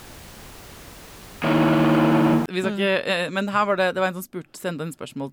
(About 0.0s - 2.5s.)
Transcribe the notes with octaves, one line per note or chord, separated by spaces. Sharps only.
D#3 E3 A#3 D#4 E4 C#5